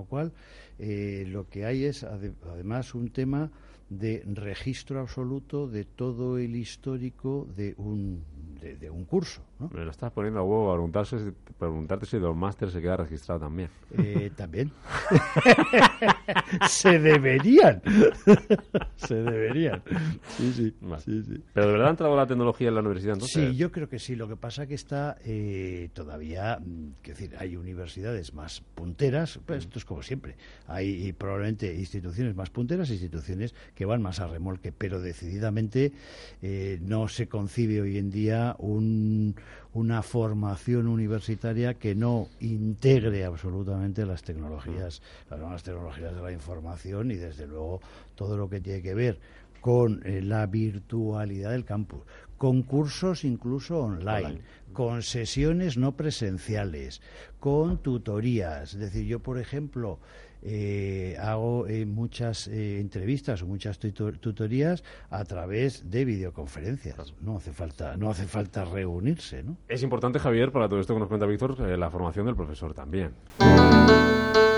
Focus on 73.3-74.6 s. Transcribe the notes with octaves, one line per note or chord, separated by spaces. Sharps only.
E2 B2 G3 A3 D4
B3
B3
A3
A3